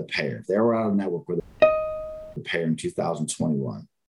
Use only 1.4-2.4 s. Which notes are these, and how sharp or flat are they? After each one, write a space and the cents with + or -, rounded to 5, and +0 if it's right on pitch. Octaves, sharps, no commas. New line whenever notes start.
D#5 +5